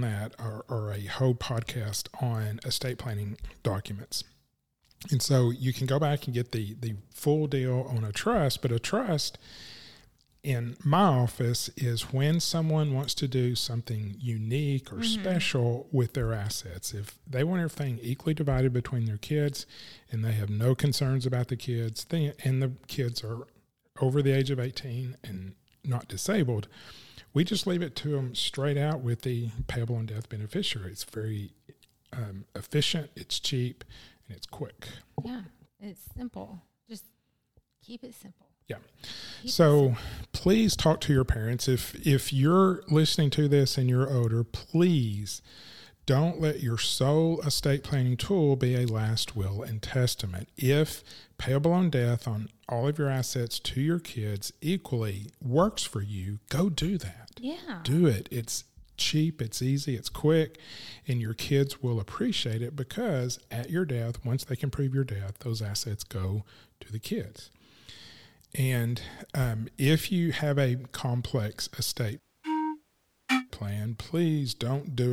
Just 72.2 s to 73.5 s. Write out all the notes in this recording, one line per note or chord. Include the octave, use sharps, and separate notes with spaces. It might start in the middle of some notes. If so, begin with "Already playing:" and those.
D#4
C4